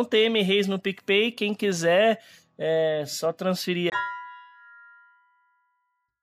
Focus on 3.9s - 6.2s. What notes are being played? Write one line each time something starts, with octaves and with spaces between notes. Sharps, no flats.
B5 F6 G#6 A#6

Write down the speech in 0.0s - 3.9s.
TM Reis no PicPay. Quem quiser, é só transferir